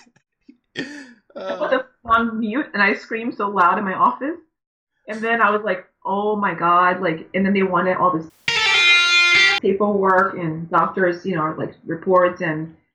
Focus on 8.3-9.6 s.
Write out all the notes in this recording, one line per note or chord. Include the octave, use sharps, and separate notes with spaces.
A#4
A4
G4
F4
G4